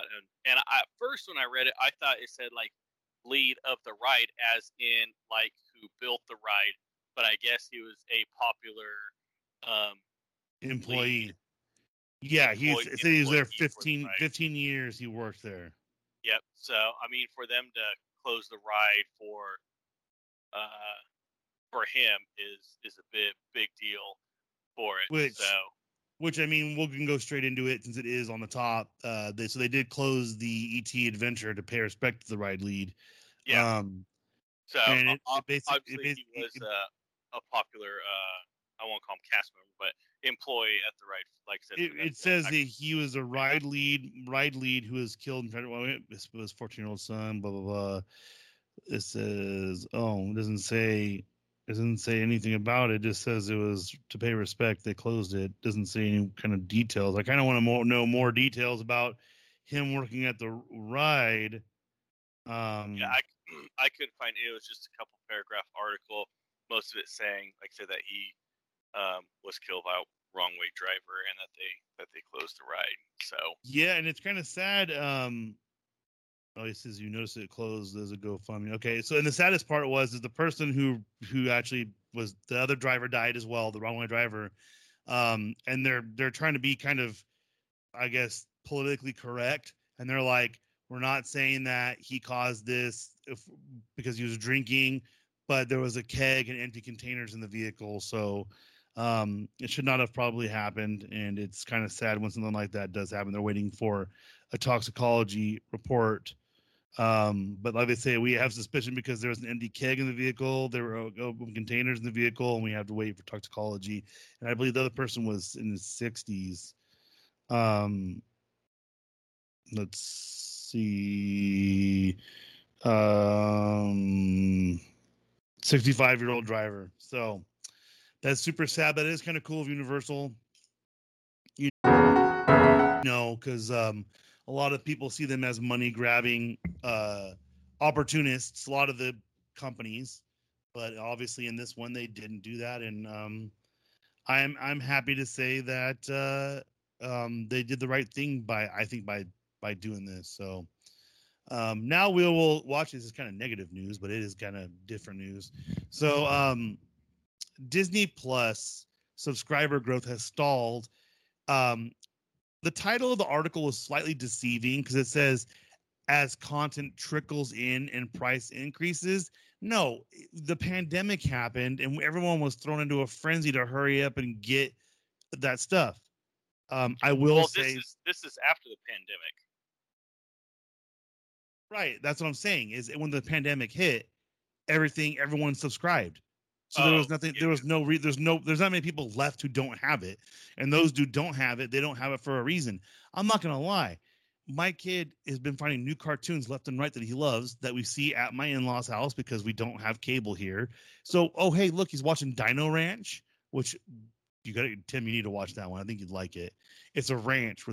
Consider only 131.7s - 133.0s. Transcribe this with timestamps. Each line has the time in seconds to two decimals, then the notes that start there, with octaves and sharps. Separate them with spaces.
131.84 F#1 E2 C#3 F#4
132.16 F#4
132.48 F#1 E2 C#3 E5
132.63 E5
132.79 F#5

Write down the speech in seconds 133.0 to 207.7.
know, because um, a lot of people see them as money grabbing uh, opportunists. A lot of the companies, but obviously in this one they didn't do that, and um, I'm I'm happy to say that uh, um, they did the right thing by I think by by doing this. So. Um, now we will watch. This is kind of negative news, but it is kind of different news. So, um, Disney Plus subscriber growth has stalled. Um, the title of the article is slightly deceiving because it says as content trickles in and price increases. No, the pandemic happened and everyone was thrown into a frenzy to hurry up and get that stuff. Um, I will well, say this is this is after the pandemic. Right. That's what I'm saying. Is when the pandemic hit, everything everyone subscribed. So there Oh, was nothing. yeah. There was no. Re- there's no. There's not many people left who don't have it, and those mm-hmm. who don't have it, they don't have it for a reason. I'm not gonna lie. My kid has been finding new cartoons left and right that he loves that we see at my in-laws' house because we don't have cable here. So, oh hey, look, he's watching Dino Ranch, which you got to Tim. You need to watch that one. I think you'd like it. It's a ranch where